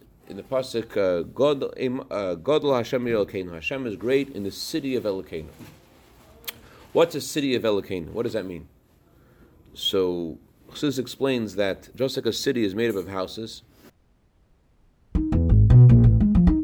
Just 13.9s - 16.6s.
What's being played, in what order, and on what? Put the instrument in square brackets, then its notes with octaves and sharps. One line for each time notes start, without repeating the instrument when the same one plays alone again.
[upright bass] D#4
E2
G#1
B2
A#1
A1
G#3
F3
D#4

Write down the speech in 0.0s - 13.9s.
in the pasuk, uh, "Godol uh, Hashem Elokeinu." Hashem is great in the city of Elokeinu. What's a city of Elokeinu? What does that mean? So, Chassidus explains that just like a city is made up of houses,